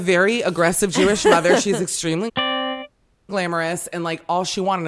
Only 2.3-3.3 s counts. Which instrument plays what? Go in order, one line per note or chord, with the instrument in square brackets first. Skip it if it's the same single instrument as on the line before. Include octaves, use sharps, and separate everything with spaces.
[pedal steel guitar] C4 D5